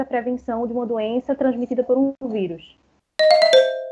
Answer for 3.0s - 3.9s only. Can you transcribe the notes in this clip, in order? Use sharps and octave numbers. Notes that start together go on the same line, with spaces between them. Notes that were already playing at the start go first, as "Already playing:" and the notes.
D#5
F5
E5
C5